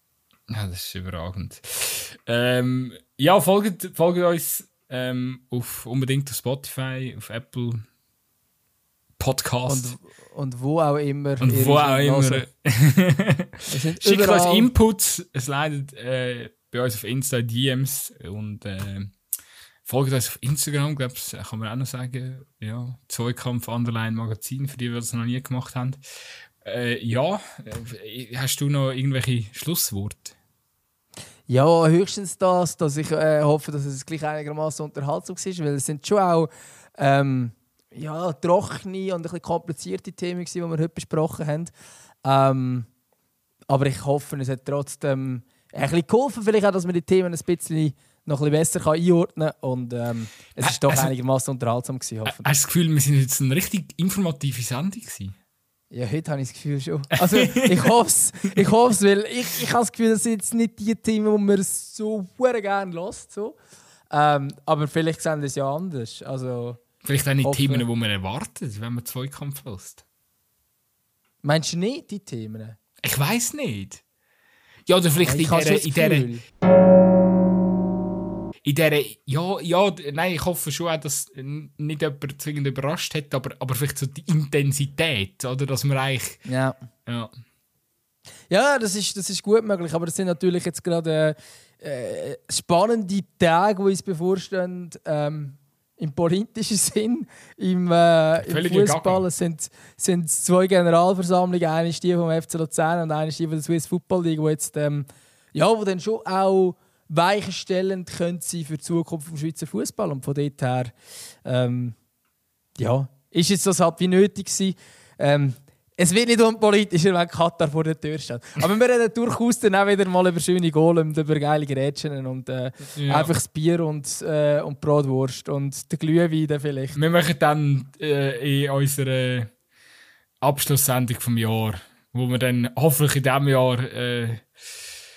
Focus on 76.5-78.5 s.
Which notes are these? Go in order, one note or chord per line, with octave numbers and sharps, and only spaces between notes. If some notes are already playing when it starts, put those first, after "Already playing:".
A1 F#3 F4